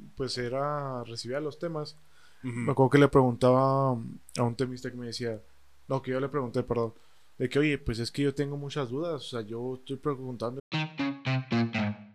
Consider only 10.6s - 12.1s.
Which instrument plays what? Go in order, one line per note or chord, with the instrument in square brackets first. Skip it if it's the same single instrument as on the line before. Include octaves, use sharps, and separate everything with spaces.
[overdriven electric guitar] D#3
C#3
C3
A#2
A2
G#2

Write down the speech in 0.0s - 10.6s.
pues era, recibía los temas, me acuerdo que le preguntaba a un temista que me decía, no, que yo le pregunté, perdón, de que, oye, pues es que yo tengo muchas dudas, o sea, yo estoy preguntando